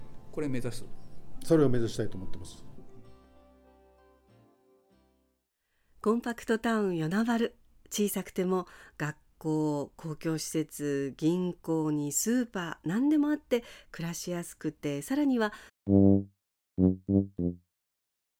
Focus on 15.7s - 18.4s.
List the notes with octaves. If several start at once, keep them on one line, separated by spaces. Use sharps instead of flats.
G2
F#2
G2
F2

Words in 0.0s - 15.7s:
これ目指す。それを目指したいと思ってます。コンパクトタウン与那原。小さくても学校公共施設銀行にスーパー何でもあって暮らしやすくてさらには